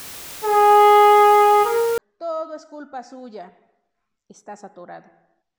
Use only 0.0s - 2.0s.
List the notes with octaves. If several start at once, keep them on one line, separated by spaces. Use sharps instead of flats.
G#4
A#4